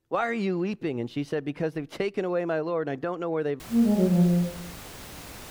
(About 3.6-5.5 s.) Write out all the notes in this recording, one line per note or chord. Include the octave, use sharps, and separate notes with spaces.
A#3
G#3
F#3
F3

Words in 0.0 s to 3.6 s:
Why are you weeping? And she said, Because they've taken away my Lord, and I don't know where they've